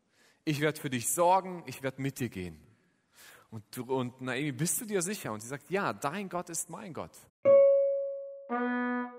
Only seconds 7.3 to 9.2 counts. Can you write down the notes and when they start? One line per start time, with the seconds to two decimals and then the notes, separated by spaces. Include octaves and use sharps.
7.45 C#5
8.50 B3